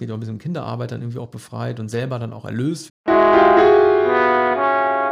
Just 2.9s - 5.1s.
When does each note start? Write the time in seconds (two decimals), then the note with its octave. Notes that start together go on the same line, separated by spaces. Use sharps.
3.08 G#3 E4 F#4
3.32 F4 G4
3.57 F#4 G#4
4.07 B3
4.56 C#4